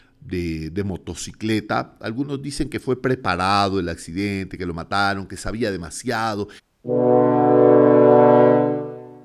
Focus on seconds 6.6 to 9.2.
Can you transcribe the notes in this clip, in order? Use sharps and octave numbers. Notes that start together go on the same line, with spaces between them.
B2 D3